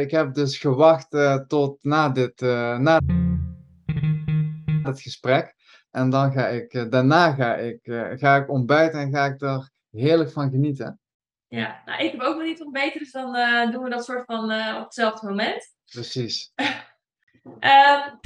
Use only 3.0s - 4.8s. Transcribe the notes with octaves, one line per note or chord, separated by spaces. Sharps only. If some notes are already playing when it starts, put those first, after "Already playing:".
Already playing: E2 C#3
F3
D#3
D3
D#3
D#3
D#3